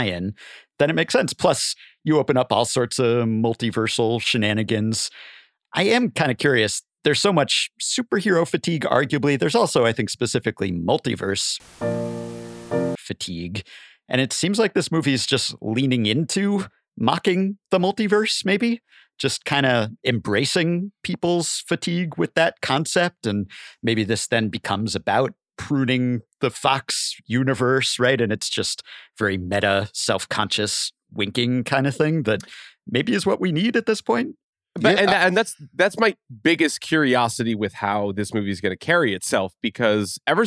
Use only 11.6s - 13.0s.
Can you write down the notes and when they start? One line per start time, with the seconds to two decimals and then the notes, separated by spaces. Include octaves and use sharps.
11.81 A#2 F3 A#4 D5
12.71 C3 F3 A#4 D5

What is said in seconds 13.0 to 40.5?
fatigue. And it seems like this movie is just leaning into mocking the multiverse, maybe just kind of embracing people's fatigue with that concept. And maybe this then becomes about pruning the Fox universe, right? And it's just very meta, self conscious winking kind of thing that maybe is what we need at this point. But, Yeah. and, and that's that's my biggest curiosity with how this movie is going to carry itself because ever